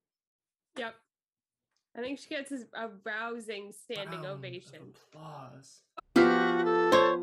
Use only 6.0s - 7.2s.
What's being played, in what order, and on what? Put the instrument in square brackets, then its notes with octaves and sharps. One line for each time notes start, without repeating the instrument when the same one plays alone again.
[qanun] F3 G4 [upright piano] B3 F6 B6 [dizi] F#4
[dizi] A4
[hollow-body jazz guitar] C5 C#5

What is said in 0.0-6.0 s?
Yep. I think she gets a rousing standing Round of ovation. Applause.